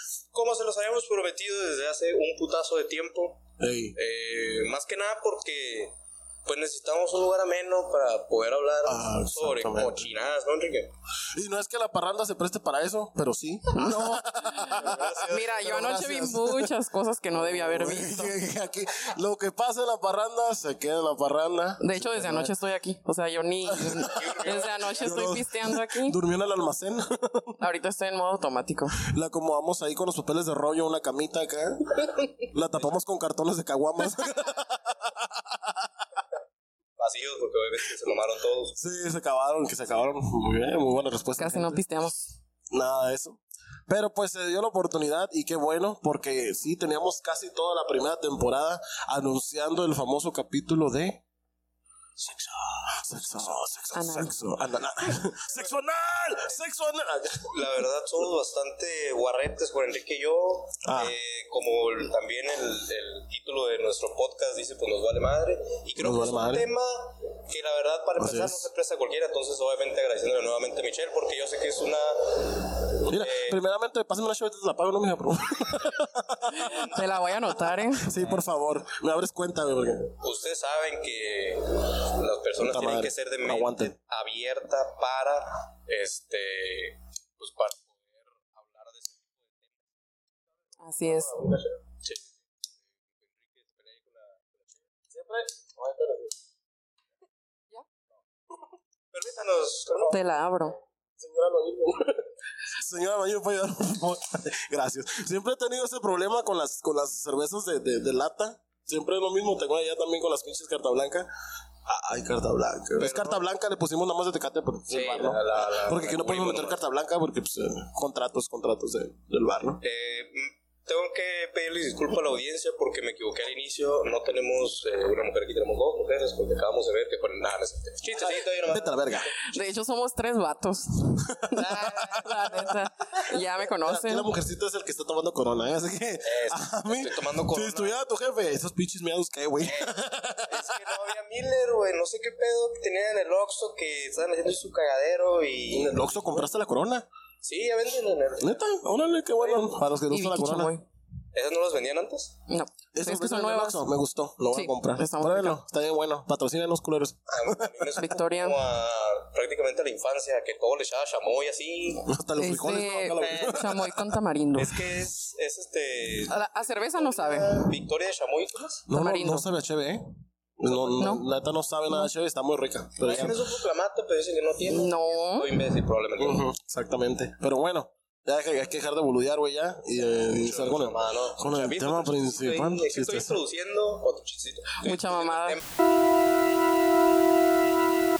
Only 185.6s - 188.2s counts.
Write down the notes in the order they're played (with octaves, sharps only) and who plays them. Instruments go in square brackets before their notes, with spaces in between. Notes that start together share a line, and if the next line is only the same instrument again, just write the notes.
[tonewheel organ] E4 F#4 E5 F5 B5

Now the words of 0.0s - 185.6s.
como se los habíamos prometido desde hace un putazo de tiempo, Eh, más que nada porque pues necesitamos un lugar ameno para poder hablar Ah, sobre cochinadas, ¿no, Enrique? Y no es que la parranda se preste para eso, pero sí. No. Mira, yo anoche vi muchas cosas que no debía haber visto. Aquí, lo que pasa en la parranda se queda en la parranda. De hecho, desde anoche estoy aquí. O sea, yo ni. Desde anoche estoy no- pisteando aquí. Durmió en el almacén. Ahorita estoy en modo automático. La acomodamos ahí con los papeles de rollo, una camita acá. La tapamos con cartones de caguamas. Vacíos, porque obviamente se tomaron todos. Sí, se acabaron, que se acabaron. Muy bien, muy buena respuesta. Casi no pisteamos. Nada de eso. Pero pues se dio la oportunidad y qué bueno, porque sí, teníamos casi toda la primera temporada anunciando el famoso capítulo de... Sexo, sexo, sexo, Anal. sexo, anal. sexo anal, sexo anal. La verdad somos bastante guarretes por Enrique y yo. Ah. Eh, como el- también el, el título de nuestro podcast dice, pues nos vale madre. Y creo Nos que es vale un madre. tema que la verdad para empezar es. no se presta a cualquiera. Entonces obviamente agradeciéndole nuevamente a Michelle porque yo sé que es una... Mira, Eh. primeramente, pásame una chaveta, te la pago, no, mija, pero... Te la voy a anotar, ¿eh? Sí, por favor, me abres cuenta, güey, porque... Ustedes saben que las personas tienen que ser de mente Aguanten. abierta para, este, pues para poder hablar de ese tipo de temas. Así es. Sí. Siempre. ¿Ya? Permítanos. Te la abro. Señora Mayo, ¿me puede ayudar, por favor? Gracias. Siempre he tenido ese problema con las, con las cervezas de, de, de lata. Siempre es lo mismo. Tengo allá también con las pinches carta blanca. Ah, Ay, carta blanca. es carta blanca, le pusimos nada más de tecate, pero Sí, del bar, ¿no? la- la- la- porque aquí no podemos meter carta blanca porque, pues, eh, contratos, contratos de- del bar, ¿no? Eh, mm, tengo que pedirles disculpas a la audiencia porque me equivoqué al inicio. No tenemos eh, una mujer aquí, tenemos dos mujeres porque acabamos de ver que ponen nada. Chistecito ahí nomás. Vete a la verga. De hecho, somos tres vatos. La neta. Ya me Aquí conocen. la mujercita es el que está tomando corona, ¿eh? Así que, Es- a mí, estoy tomando si Corona. estuviera tu jefe, esos pinches miados, ¿qué, güey? Es que no había Miller, güey. No sé qué pedo que tenían en el Oxxo que estaban haciendo su cagadero y. ¿En el Oxxo compraste la corona? Sí, ya venden en el. Neta, órale, qué bueno. Para los que les gusta la corona. Chamoy. ¿Esas no las vendían antes? No. Esos es que son Me gustó, lo voy Sí, a comprar. está está bien bueno. Patrocinen los culeros. A mí me Victoria. Como a prácticamente a la infancia, que todo le echaba chamoy así. Hasta los frijoles. Este, la- chamoy con tamarindo. Es que es, es este. A, la- a cerveza no sabe. Victoria de chamoy, ¿qué más? No, no, no sabe a cheve, ¿eh? No, no, No. la neta no sabe nada de cheve, está muy rica. Pero ya- Tienes un proclamato, pero dicen que no tiene. No. Soy imbécil, probablemente. Ujú, exactamente. Pero bueno, ya hay que, hay que dejar de boludear, güey, ya. Y eh, iniciar con el, tema principal. ahí. Es que estoy introduciendo otro chistecito. Estoy Mucha mamada.